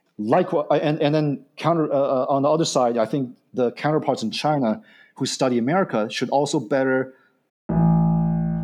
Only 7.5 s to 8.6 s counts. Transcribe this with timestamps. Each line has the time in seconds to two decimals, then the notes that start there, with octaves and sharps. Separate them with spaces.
7.69 A1